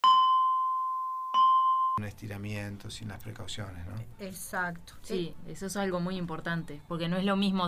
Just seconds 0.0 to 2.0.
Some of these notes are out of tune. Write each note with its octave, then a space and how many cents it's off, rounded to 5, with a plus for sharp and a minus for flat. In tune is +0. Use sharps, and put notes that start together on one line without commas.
C6 -15
C6 -5